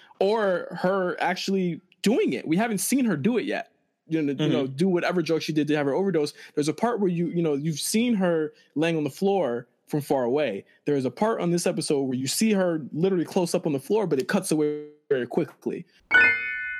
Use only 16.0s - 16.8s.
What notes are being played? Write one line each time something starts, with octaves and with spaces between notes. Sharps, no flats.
F#6 A6 C7 C#7 D#7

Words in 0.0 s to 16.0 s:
or her actually doing it. We haven't seen her do it yet. You know, you know, do whatever joke she did to have her overdose. There's a part where you, you know, you've seen her laying on the floor from far away. There is a part on this episode where you see her literally close up on the floor, but it cuts away very quickly.